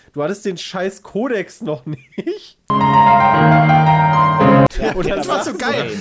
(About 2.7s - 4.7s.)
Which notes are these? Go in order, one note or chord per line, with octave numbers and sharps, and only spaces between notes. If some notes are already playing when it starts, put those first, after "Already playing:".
Already playing: C#3 G#3 C6
A#5
A#5
F5
G5
D#3 A#3
F5
G5
A#5
C6
C#3 G#3 C4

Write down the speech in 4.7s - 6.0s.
Ja, Und Peter Das war war so geil.